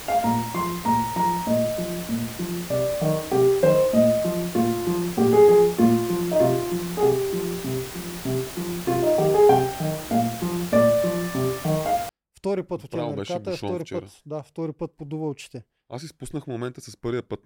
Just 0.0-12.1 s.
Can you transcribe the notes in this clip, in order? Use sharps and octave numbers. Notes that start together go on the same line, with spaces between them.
F5
A#2 A#5
F3 C6
A#2 A#5
F3 A#5
A#2 D#5
F3
A#2
F3
C3 D5
D#3
C3 G4
D#3 C5
A#2 D#5
F3
A#2 F4
F3
A#2 G4
G#4
F3 G#4
A#2 F4
F3
D#4
C3 F4
F3
G#4
C3 G4
F3
C3
F3
C3
F3
C3 F4
D#4
D#3 G4
G#4
C3 G5
D#3
A#2 F5
F3
A#2 D5
F3
C3
D#3
F5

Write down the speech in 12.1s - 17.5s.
Втори път на беше реката, втори вчера. път, да, втори път подува очите. Аз изпуснах момента с първия път.